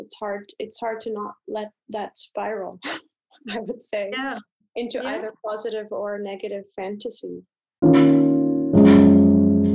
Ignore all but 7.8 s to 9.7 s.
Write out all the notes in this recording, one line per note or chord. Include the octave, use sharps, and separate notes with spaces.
D#3 A#3 C#4 F4
F#2 F3 G#3 C#4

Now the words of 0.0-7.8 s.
It's hard it's hard to not let that spiral, I would say. Yeah. Into yeah. either positive or negative fantasy.